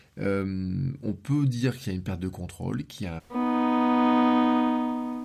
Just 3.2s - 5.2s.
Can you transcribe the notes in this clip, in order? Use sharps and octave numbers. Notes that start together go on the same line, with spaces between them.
B3 D#4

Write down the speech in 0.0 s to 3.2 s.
Euh, on peut dire qu'il y a une perte de contrôle, qu'il y a un